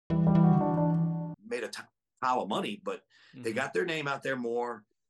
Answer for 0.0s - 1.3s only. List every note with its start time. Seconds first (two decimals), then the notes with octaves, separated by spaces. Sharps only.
0.10 E3 G3
0.27 G3
0.35 E3
0.43 F#4
0.52 D3
0.60 E3 D4
0.77 D4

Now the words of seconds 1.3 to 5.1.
made a t- pile of money, but they Mhm. got their name out there more.